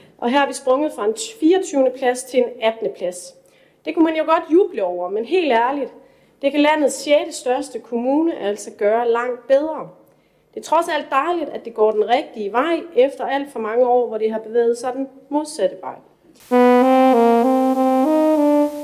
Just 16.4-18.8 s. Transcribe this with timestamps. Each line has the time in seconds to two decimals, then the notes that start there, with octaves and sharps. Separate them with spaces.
16.52 B3
16.83 C4
17.13 A#3
17.44 C4
17.75 C4
18.05 D#4
18.36 D4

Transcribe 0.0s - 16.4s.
og her er vi sprunget fra en 24. plads til en 18. plads. Det kunne man jo godt juble over, men helt ærligt, det kan landets 6. største kommune altså gøre langt bedre. Det er trods alt dejligt, at det går den rigtige vej, efter alt for mange år, hvor det har bevæget sig den modsatte vej.